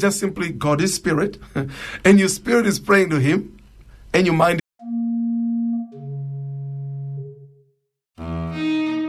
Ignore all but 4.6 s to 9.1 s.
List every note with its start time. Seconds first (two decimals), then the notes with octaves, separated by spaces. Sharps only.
4.80 A#3
5.94 C#3
8.17 E2
8.53 D#4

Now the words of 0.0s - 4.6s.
just simply God is spirit, and your spirit is praying to Him, and your mind